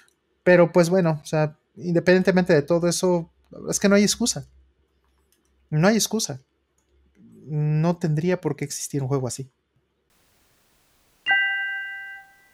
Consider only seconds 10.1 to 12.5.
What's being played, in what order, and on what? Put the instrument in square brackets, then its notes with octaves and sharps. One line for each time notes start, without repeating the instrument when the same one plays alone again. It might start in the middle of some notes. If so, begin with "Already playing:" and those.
[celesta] G5 G6 B6 F7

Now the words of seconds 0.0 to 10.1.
Pero pues bueno, o sea, independientemente de todo eso, es que no hay excusa. No hay excusa no tendría por qué existir un juego así.